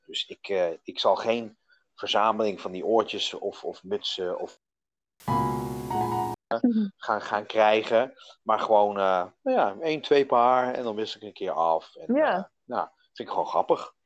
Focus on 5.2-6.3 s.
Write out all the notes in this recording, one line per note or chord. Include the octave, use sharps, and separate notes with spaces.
C#2 B2 A#3 G#5 B5
A#2 G#3 F#5 A#5
G#5 B5
F#5 A#5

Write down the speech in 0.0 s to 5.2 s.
Dus ik, ik zal geen verzameling van die oortjes of, of mutsen of.